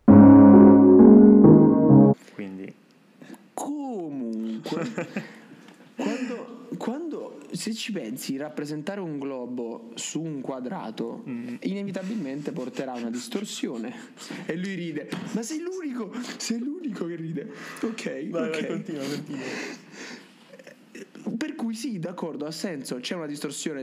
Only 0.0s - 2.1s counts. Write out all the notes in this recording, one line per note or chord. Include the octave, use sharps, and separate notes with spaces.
G#2 C#4
F#4
G#3 A#3
D#3
C#3 G#3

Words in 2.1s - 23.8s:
Quindi comunque Quando, quando, se ci pensi, rappresentare un globo su un quadrato mm. inevitabilmente porterà a una distorsione. E lui ride, ma sei l'unico, sei l'unico che ride. Ok, vai, okay. vai continua, continua. Per cui sì, d'accordo, ha senso, c'è una distorsione